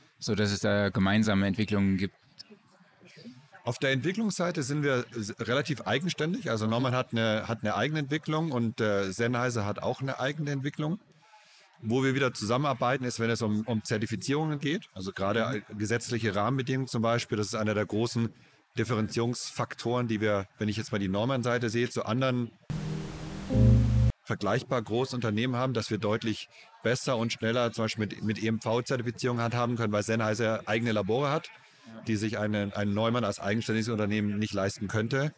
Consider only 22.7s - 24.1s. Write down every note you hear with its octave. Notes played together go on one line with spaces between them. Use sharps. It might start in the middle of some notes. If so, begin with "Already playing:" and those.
Already playing: C3 D#3 G3
C2 A#2 G#3 C4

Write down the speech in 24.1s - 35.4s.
vergleichbar große Unternehmen haben, dass wir deutlich besser und schneller zum Beispiel mit, mit EMV-Zertifizierung handhaben können, weil Sennheiser eigene Labore hat, die sich einen, einen Neumann als eigenständiges Unternehmen nicht leisten könnte.